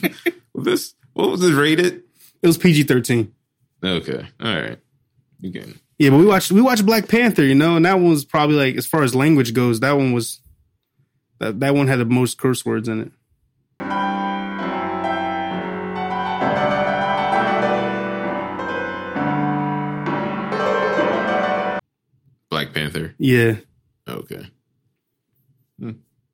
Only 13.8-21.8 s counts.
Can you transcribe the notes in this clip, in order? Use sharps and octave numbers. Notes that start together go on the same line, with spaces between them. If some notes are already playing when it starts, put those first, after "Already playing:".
Already playing: G2 E3 G3 C4
G5 B5
F#2 F#3 C4 E4
E5 G5
F#1 F#2 F#3
F#5 A5
G5 B5
F#5 A5
E1 D2 C3 G3 D4 C5 E5
D5 F#5
D5 F#5
E5 G5
G5 B5
F#5 A5
C2 B2 A3 E4 E5 G5
D5 F#5
B4 D5
B4
F#2 E3 B3 D4
C5
B4
A1 G2 D3 A3
B1 A2 G3
A4 C5
D5
A4 C5
A4 C5
C5
B1 A2 G3 B4 D5
C5 E5
D5 F#5
D5 F#5
B4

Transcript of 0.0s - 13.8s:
this what was this rated? it was PG thirteen. Okay, all right. You can. Yeah, but we watched we watched Black Panther, you know, and that one was probably like as far as language goes, that one was that that one had the most curse words in it.